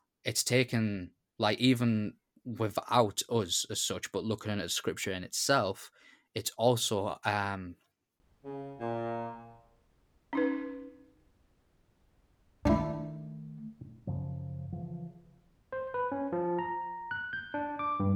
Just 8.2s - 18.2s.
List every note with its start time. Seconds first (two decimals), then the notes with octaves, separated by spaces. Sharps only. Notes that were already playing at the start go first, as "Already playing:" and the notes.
8.45 C#3
8.79 A#2
10.33 C#4 D#4 B4
12.65 D#3 A3 D4 E4
14.07 F#2 C#3 F3
14.72 C#3 E3 F3
15.72 C5
15.94 B4
16.12 C#4
16.32 F3
16.59 A#5
17.11 F#6
17.33 G6
17.54 D4
17.79 D6
18.00 G2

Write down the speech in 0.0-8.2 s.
it's taken like even without us as such, but looking at scripture in itself, it's also um